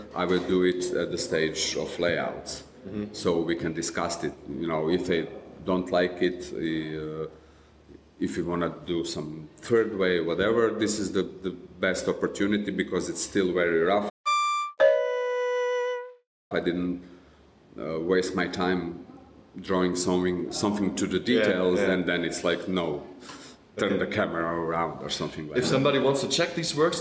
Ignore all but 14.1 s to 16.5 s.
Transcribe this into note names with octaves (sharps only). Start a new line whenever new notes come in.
D6
B4 C#5 D#5